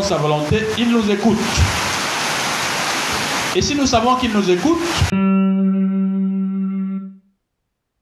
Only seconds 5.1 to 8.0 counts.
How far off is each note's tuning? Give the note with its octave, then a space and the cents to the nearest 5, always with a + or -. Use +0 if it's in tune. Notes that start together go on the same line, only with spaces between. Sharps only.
G3 -30